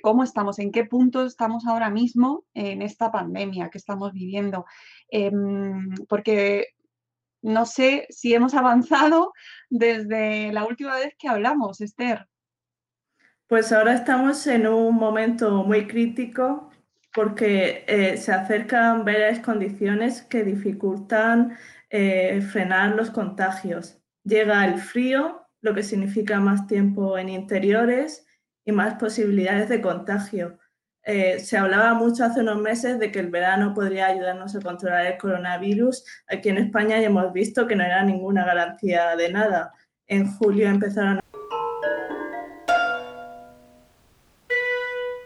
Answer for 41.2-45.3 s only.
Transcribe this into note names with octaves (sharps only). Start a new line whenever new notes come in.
G#4
A#4 A5 B5 C6
E4 A4 C5 D5
F#5
D4 E4 F#4 G#4
F5
B2 F5
B4 B6